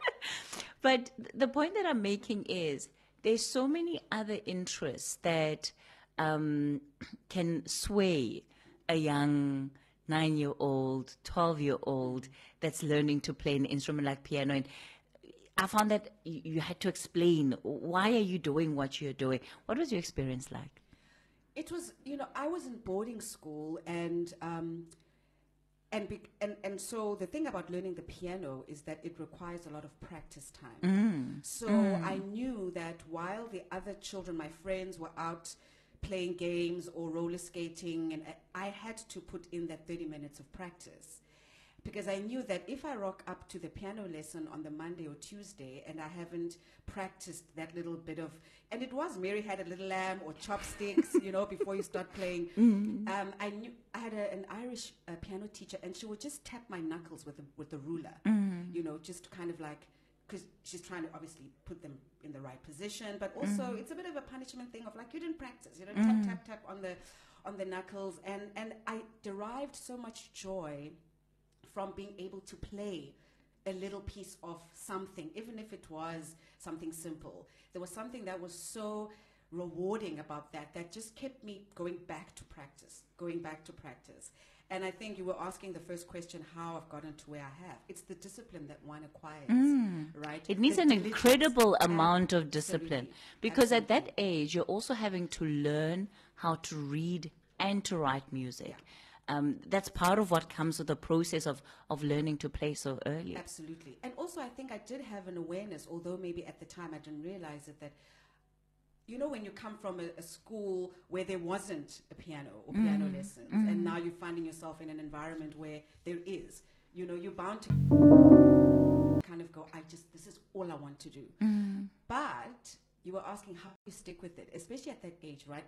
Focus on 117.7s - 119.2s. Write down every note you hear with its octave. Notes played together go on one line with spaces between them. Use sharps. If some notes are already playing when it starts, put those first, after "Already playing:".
Already playing: F#1
F#2 D#3 D4
D4
C4 D#4
D#4
D4 F#4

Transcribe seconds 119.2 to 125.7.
kind of go, I just, this is all I want to do. Mm. But you were asking how you stick with it, especially at that age, right?